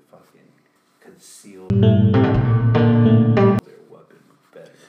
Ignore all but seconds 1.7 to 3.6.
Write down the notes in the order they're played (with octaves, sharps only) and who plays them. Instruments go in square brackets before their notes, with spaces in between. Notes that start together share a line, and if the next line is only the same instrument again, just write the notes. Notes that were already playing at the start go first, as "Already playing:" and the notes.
Already playing: [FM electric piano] G2 G3 [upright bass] A#2
[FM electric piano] A2 A3
[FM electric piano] A2 A3 [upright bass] C3
[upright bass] D3
C3
A#2
[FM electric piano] A#2 A#3 [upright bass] D3
[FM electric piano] A2 A3
[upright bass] G3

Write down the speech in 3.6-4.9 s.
their weapon better.